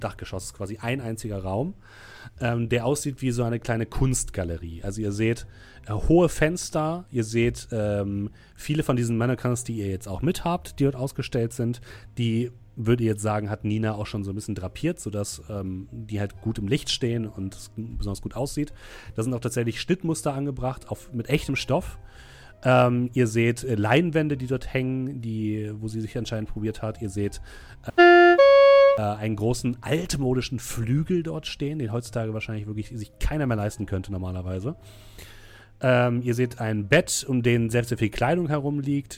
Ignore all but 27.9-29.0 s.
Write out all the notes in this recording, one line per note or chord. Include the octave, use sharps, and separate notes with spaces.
F4
C#5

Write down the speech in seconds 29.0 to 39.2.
einen großen altmodischen Flügel dort stehen, den heutzutage wahrscheinlich wirklich sich keiner mehr leisten könnte normalerweise. Ähm, ihr seht ein Bett, um den sehr, sehr viel Kleidung herumliegt.